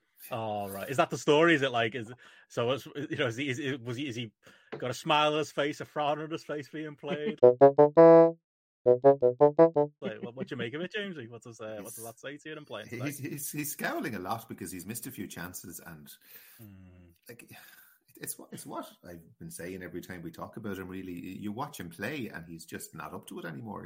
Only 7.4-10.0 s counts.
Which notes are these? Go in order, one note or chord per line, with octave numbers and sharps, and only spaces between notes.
B2
C#3
D3
E3
B2
C#3
B2
D3
E3
D3